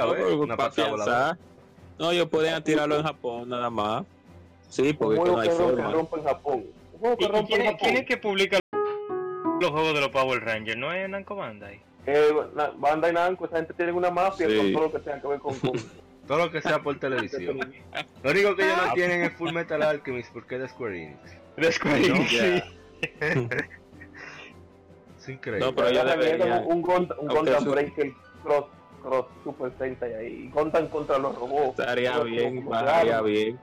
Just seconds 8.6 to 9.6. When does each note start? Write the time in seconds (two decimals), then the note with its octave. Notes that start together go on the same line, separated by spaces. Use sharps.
8.73 G#4
9.09 F#4
9.45 E4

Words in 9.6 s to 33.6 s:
los juegos de los Power Rangers? ¿No es Namco Bandai? Eh, Bandai Namco, esa gente tiene una mafia con todo lo que tenga que ver con... todo lo que sea por televisión. Lo único que ellos no tienen es Full Metal Alchemist porque es de Square Enix. De Square Enix, sí. es increíble. No, pero ya debería... Un, un, un Gundam Breaker Cross Cross Super Sentai ahí. Contan contra los robots. Estaría bien, bajaría bien.